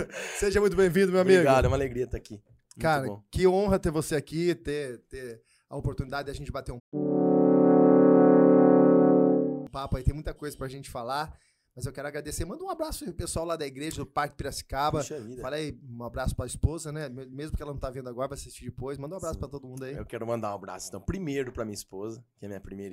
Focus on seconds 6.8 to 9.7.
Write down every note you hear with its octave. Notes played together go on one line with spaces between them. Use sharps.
D3 F#3 C4